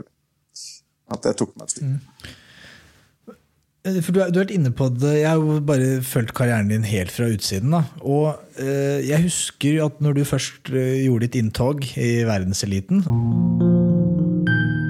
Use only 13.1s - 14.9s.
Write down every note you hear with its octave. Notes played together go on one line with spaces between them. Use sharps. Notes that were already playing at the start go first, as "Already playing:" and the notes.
Already playing: A#2
F3
F3
D#3
D#3
A#2 G6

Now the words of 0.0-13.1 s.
gjorde. At jeg tok meg et stykke. Mm. Eh, for du, du har vært inne på det, Jeg har jo bare fulgt karrieren din helt fra utsiden. da, og eh, Jeg husker at når du først eh, gjorde ditt inntog i verdenseliten,